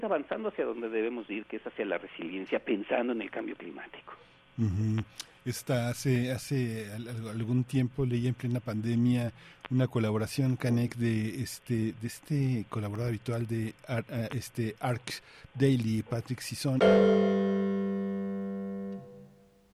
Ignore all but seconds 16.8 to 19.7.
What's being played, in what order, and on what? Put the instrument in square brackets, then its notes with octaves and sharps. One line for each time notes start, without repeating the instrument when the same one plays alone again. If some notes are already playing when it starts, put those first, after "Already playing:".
[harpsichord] G2 C6 [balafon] A4 C5 E5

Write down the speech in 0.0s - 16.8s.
ir avanzando hacia donde debemos ir, que es hacia la resiliencia, pensando en el cambio climático. Esta, hace hace algún tiempo leí en plena pandemia una colaboración Canek de este de este colaborador habitual de este Arc Daily Patrick Sison